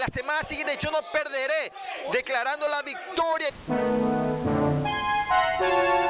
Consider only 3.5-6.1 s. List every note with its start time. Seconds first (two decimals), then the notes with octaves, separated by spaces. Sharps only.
3.68 D#3 A3 B3
4.43 F2 A2 D3
4.85 G#5 C6
5.29 E5 F#5 A#5 C6
5.59 F4 F#4 C#5 A5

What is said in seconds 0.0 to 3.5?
la semana siguiente yo no perderé, declarando la victoria